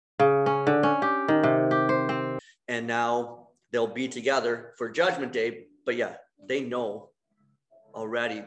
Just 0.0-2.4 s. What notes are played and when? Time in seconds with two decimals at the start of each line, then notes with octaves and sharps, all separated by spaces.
0.19 C#3
0.46 C#4
0.67 D3
0.83 C#4
1.02 G4
1.28 D#3
1.43 C3
1.71 G4
1.89 C5
2.09 C4